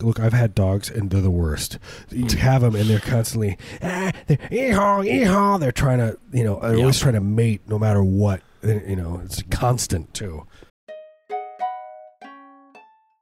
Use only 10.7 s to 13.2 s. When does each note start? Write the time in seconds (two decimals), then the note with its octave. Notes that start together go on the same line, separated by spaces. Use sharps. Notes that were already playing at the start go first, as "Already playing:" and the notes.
10.88 D#5
11.29 G#4 D#5 F#5
11.59 D#5 F#5 B5
12.21 C#4 G5
12.75 A5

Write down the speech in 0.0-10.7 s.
Look, I've had dogs and they're the worst. You have them and they're constantly ah, they're eehaw eehaw. They're trying to, you know, they're Yeah. always trying to mate no matter what. You know, it's constant too.